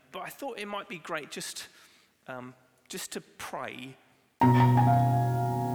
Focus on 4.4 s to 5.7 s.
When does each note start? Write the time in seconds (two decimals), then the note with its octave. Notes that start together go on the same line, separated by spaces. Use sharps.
4.41 B2 A#5
4.60 A#5
4.77 G#5
4.87 F5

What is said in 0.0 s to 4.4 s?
but I thought it might be great just, um, just to pray.